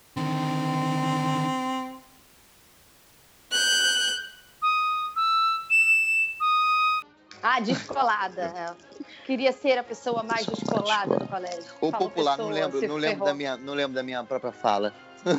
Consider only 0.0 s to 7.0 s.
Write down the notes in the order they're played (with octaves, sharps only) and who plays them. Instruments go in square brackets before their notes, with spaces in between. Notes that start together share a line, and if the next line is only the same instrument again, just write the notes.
[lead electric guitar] D3 D#3 [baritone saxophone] C4
[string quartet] F#6 G6
[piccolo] D#6
E6
E7
D#6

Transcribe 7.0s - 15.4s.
Ah, descolada. é. Queria ser a pessoa mais descolada do colégio. Ou popular, pessoa, não lembro, não lembro, da minha, não lembro da minha própria fala.